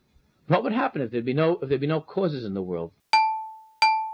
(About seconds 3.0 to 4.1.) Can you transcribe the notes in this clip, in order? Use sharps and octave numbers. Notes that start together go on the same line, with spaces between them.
A5
A5